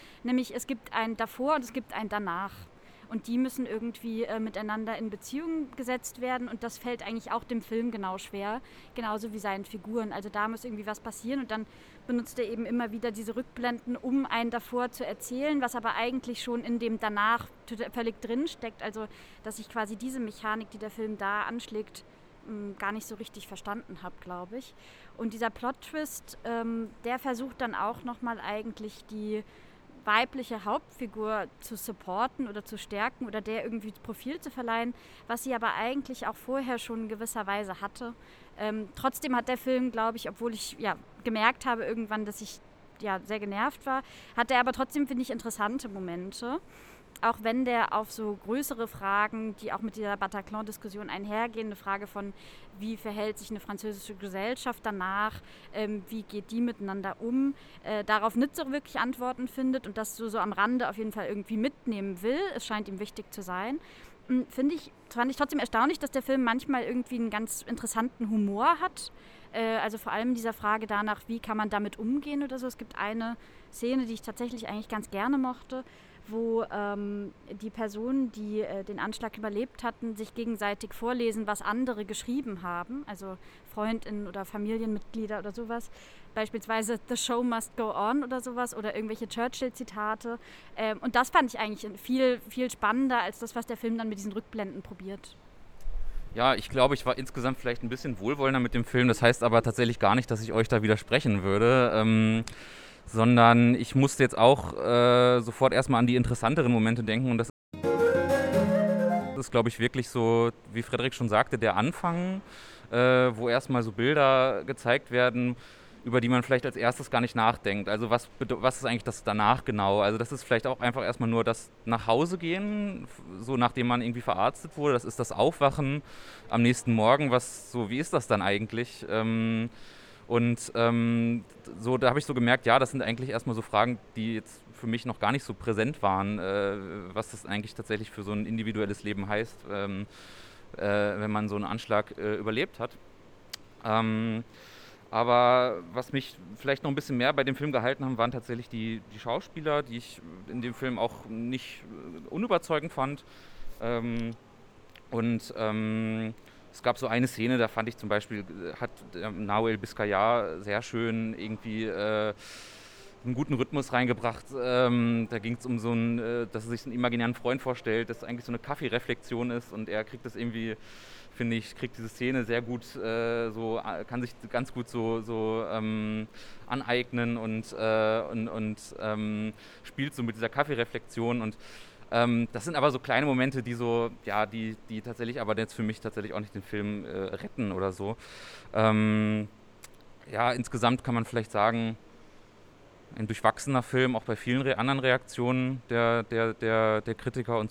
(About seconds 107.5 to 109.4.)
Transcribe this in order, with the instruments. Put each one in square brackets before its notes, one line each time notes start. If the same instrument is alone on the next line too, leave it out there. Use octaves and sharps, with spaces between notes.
[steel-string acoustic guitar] D#4
[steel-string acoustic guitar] C#4 F4 [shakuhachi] A#4
[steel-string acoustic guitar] C4 D#4 [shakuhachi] A#4
[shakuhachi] C5
[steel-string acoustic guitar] C#4 F4
[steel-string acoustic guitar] C4 D#4 [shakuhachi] C#5
[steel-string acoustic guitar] A#3
[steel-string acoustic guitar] F3 G#3 [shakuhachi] C#5
[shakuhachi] C#5
D#5
C#5
C5
F5
[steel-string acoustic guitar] C4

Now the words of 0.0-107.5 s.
Nämlich es gibt ein davor und es gibt ein danach. Und die müssen irgendwie äh, miteinander in Beziehung gesetzt werden. Und das fällt eigentlich auch dem Film genau schwer, genauso wie seinen Figuren. Also da muss irgendwie was passieren. Und dann benutzt er eben immer wieder diese Rückblenden, um einen davor zu erzählen, was aber eigentlich schon in dem danach völlig drin steckt. Also dass ich quasi diese Mechanik, die der Film da anschlägt, hm, gar nicht so richtig verstanden habe, glaube ich. Und dieser Plot-Twist, ähm, der versucht dann auch nochmal eigentlich die weibliche Hauptfigur zu supporten oder zu stärken oder der irgendwie Profil zu verleihen, was sie aber eigentlich auch vorher schon in gewisser Weise hatte. Ähm, trotzdem hat der Film, glaube ich, obwohl ich ja gemerkt habe irgendwann, dass ich ja sehr genervt war, hat er aber trotzdem, finde ich, interessante Momente auch wenn der auf so größere Fragen, die auch mit dieser Bataclan-Diskussion einhergehen, eine Frage von, wie verhält sich eine französische Gesellschaft danach, ähm, wie geht die miteinander um, äh, darauf nicht so wirklich Antworten findet und das so, so am Rande auf jeden Fall irgendwie mitnehmen will. Es scheint ihm wichtig zu sein. Hm, finde ich, fand ich trotzdem erstaunlich, dass der Film manchmal irgendwie einen ganz interessanten Humor hat. Äh, also vor allem dieser Frage danach, wie kann man damit umgehen oder so. Es gibt eine Szene, die ich tatsächlich eigentlich ganz gerne mochte wo ähm, die Personen, die äh, den Anschlag überlebt hatten, sich gegenseitig vorlesen, was andere geschrieben haben, also Freundinnen oder Familienmitglieder oder sowas. Beispielsweise The Show Must Go On oder sowas oder irgendwelche Churchill-Zitate. Ähm, und das fand ich eigentlich viel, viel spannender als das, was der Film dann mit diesen Rückblenden probiert. Ja, ich glaube, ich war insgesamt vielleicht ein bisschen wohlwollender mit dem Film. Das heißt aber tatsächlich gar nicht, dass ich euch da widersprechen würde. Ähm sondern ich musste jetzt auch äh, sofort erstmal an die interessanteren Momente denken und das